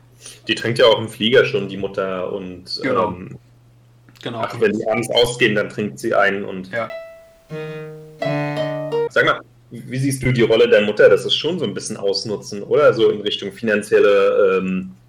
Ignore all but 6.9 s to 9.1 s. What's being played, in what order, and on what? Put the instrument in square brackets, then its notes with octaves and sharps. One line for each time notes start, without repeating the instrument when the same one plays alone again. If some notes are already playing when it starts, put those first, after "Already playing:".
Already playing: [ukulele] E5
[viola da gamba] D#3
[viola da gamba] D3 [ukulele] E5
[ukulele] D#5
A#4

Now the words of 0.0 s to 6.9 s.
Die trinkt ja auch im Flieger schon, die Mutter, und Genau. ähm, Genau. ach, wenn die abends ausgehen, dann trinkt sie einen. Und Ja.